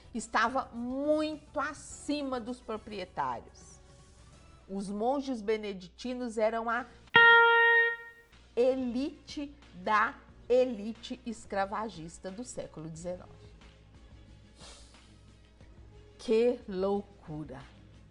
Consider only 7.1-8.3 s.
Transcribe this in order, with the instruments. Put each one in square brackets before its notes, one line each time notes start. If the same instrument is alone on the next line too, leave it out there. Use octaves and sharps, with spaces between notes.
[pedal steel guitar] A#4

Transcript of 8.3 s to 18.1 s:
elite da elite escravagista do século XIX. Que loucura!